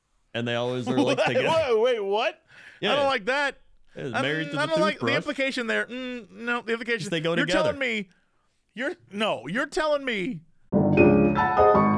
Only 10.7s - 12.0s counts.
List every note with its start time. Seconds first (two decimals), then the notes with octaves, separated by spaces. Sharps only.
10.72 G1 D3 D#3
10.97 C#2 C#3 F3 D4 D#7
11.35 F#5 A5 B5 E6 A6
11.57 G#4 C5 D#5 F#5 A5 D#6
11.74 G#1 B5 C#6